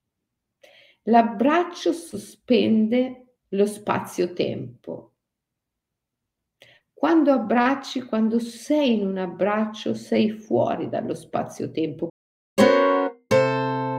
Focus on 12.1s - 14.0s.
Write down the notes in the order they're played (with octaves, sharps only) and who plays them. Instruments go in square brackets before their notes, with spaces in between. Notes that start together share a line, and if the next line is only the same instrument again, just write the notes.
[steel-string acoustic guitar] B3 C#4 F#4 A#4 C5 C#5
C3 A4 C5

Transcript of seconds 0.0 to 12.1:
L'abbraccio sospende lo spazio-tempo. Quando abbracci, quando sei in un abbraccio, sei fuori dallo spazio-tempo.